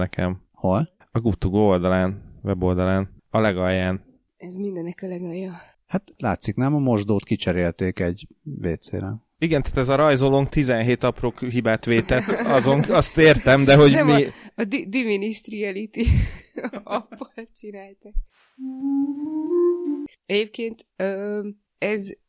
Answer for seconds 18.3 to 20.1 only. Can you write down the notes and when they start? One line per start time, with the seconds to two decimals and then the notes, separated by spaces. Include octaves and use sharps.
18.59 C4
18.82 C#4
19.03 D4
19.16 D4
19.26 D#4
19.48 F4
19.85 D4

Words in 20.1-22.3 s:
Egyébként ez